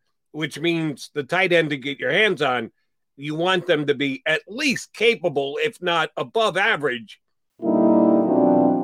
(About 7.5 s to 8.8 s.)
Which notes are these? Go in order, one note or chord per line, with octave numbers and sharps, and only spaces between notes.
A#2 D3 G3 A#3 D#4 E4
B2 E3 F#3 C4 D4 F4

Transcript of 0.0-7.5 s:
which means the tight end to get your hands on, you want them to be at least capable, if not above average,